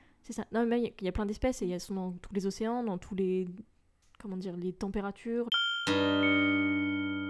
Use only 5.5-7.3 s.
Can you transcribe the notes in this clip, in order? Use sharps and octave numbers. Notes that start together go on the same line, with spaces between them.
F6 G7
G2 D#4
C#7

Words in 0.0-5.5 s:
C'est ça. Non, mais il y a plein d'espèces et elles sont dans tous les océans, dans tous les. Comment dire, les températures.